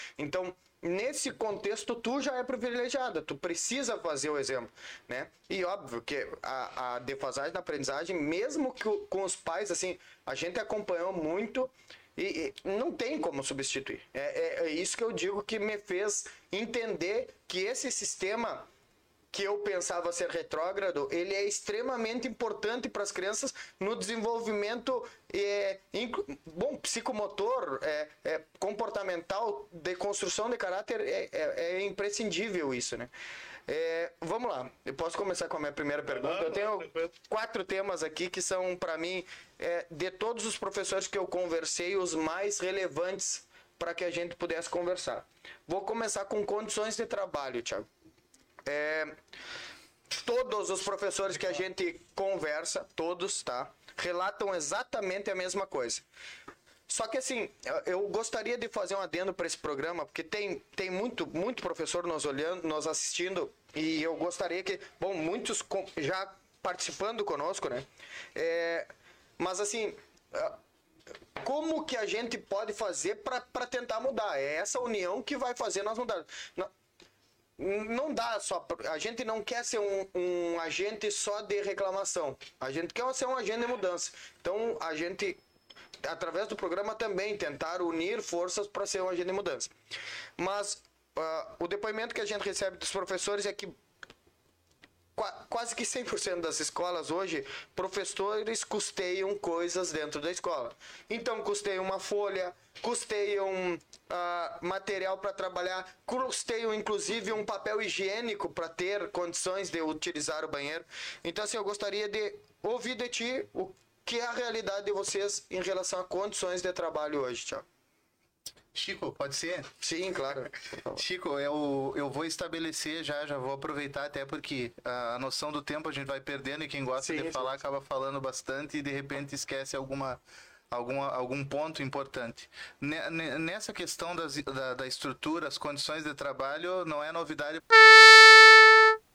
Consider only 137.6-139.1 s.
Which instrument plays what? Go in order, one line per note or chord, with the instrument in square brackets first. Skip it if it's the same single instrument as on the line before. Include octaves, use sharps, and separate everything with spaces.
[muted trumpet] A4